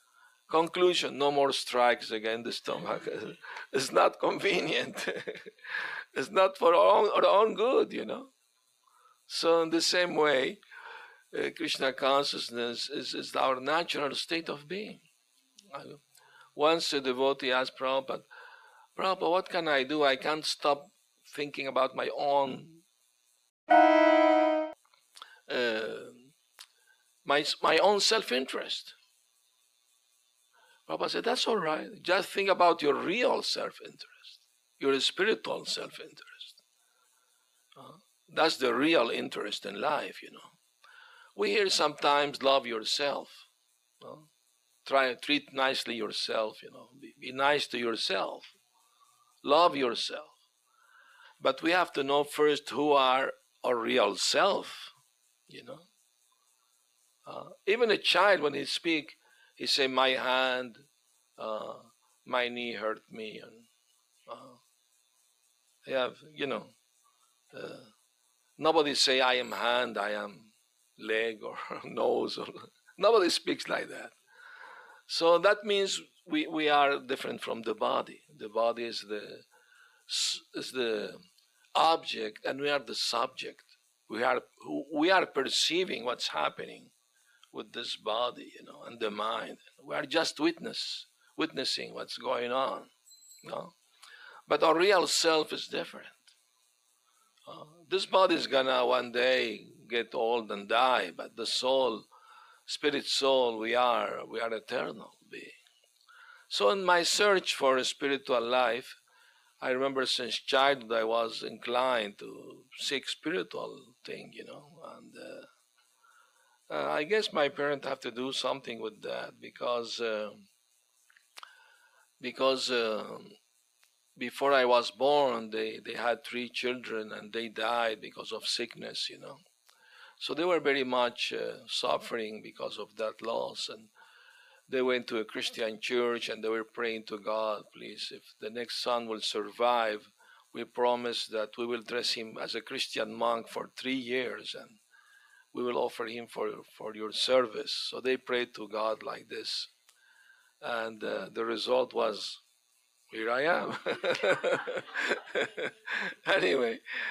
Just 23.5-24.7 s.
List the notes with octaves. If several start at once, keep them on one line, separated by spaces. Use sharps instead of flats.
D#4 E4 F5 F#5 A#5